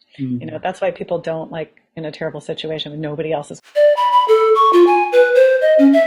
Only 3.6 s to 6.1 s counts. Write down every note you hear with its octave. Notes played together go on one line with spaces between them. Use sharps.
D5
B5
B5
A4
C#6
F4
G#5
B4
C5
D#5
C#4
E5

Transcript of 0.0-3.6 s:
Mm-hmm. You know, that's why people don't like in a terrible situation when nobody else is